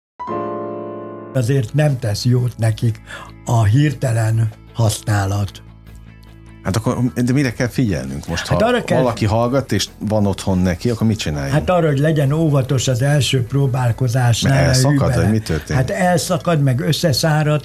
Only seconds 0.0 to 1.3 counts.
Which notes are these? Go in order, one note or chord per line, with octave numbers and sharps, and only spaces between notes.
B5
A2 F3 G#3 D4 F4 C6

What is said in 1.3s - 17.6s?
azért nem tesz jót nekik a hirtelen használat. Hát akkor de mire kell figyelnünk most? Hát Ha arra kell- valaki hallgat, és van otthon neki, akkor mit csináljon? Hát arra, hogy legyen óvatos az első próbálkozásnál. Mert elszakad, vagy mi történik? Hát elszakad, meg összeszárad,